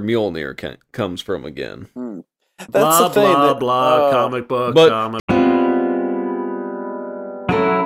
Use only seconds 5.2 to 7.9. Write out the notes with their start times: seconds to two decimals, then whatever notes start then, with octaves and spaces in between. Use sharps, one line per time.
5.29 G3 G#3 B3 C4 F4
7.49 F#3 C#4 E4 A4 A#4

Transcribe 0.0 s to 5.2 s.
Mjolnir ca- comes from again. Hmm. That's blah the thing. blah that- blah. uh, comic book. But comic